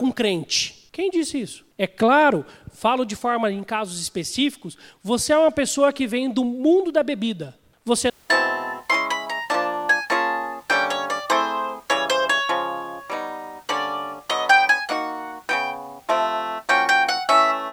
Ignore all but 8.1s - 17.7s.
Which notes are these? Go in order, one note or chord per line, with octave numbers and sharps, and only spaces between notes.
B2 G#3 C4 E4 A5
G#3 C#4 E4 C6
B5
A#5
F3 A#3 D4 A5
G#5
A#3 C#4 F4 G#4 A5
D3 G3 A#3 C#4 G5
C#5
D5
A3 C4 E4 G#4 C5
C#3 E3 G3 C#5
C5
C#5
C#3 F3 G#3
G3 B3 D#4
D3 G3 A#3 C#4 D5
D3 F#3 B3 D#5
G5
G#5
A#3 D#4 F#4 F#5
C#3 F#3 B3 G5
C3 F3 A3 C4
F3 A#3 C#4 F#4 G5
G5
F#5
E3 A3 C#4 E5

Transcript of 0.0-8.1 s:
com crente. Quem disse isso? É claro, falo de forma em casos específicos, você é uma pessoa que vem do mundo da bebida. Você